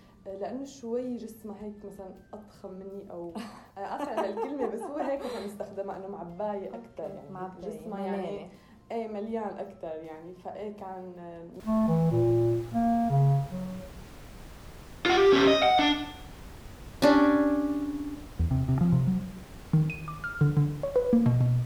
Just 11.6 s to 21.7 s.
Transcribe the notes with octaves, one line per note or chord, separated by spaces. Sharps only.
A3
E3
A#2
A#3
C#3
F#3
F4 F#5
G4
C#4 G4
D#5
F#5
D4
C#4 D4 G4
E2
C3
C3
F3
C3
F#3
D#3
D#7
D6
F6
D3
D3
C#5
B4
A#3
B2
B2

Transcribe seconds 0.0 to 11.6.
لأنه شوي جسمها هيك مثلا أضخم مني أو آه، اسف على الكلمة بس هو هيك مثلا نستخدمها إنه معباية أكثر يعني. معبية، جسمها يعني. إيه مليان أكثر يعني. فإيه كان آه،